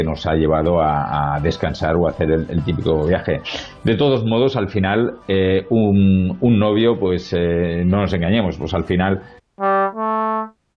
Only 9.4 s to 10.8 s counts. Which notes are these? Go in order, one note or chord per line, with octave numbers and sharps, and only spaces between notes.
G3
A3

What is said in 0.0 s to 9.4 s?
nos ha llevado a, descansar o a hacer el, típico viaje. De todos modos, al final, eh, un, novio, pues no nos engañemos, pues al final